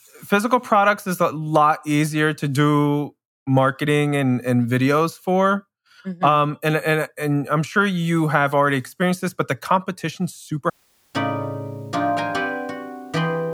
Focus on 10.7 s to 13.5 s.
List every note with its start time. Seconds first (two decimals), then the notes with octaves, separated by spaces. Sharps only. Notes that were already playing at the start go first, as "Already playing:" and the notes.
11.15 A2 C#3 D#4 D5 B5
11.93 F3 D4 D#4 F4 G4
12.17 F5 G5 G#5 A#5
12.35 C4 G4 B4 D5 F#5 G#5
12.69 F#4
13.14 E3 G4 G#4 B4 B5 C6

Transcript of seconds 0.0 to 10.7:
physical products is a lot easier to do marketing and, and videos for. mhm. Um and, and and I'm sure you have already experienced this, but the competition's super